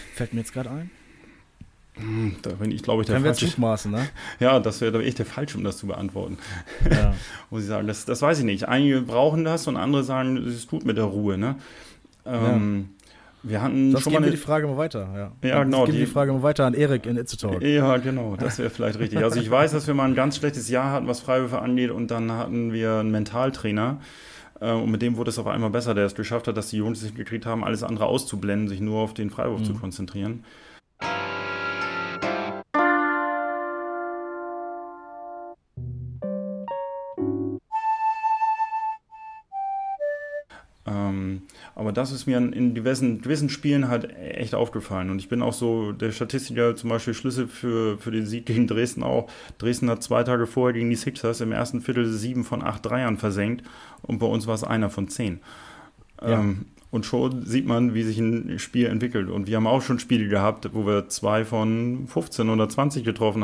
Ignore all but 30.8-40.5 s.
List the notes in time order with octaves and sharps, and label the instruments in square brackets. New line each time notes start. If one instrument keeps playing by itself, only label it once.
[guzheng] G2 E4 [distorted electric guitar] F3 C#4 [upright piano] F5 A#5 [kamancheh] F6
[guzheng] A4
[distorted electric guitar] G#2 [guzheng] G3 D4 [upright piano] E4 F4 C5
[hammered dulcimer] D4 F4
[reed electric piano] D#2 B2
G3 C5 D5
C#5 A#5
G#2 C#4 D4 E4 F#4
[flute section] A5
A5
G5
D5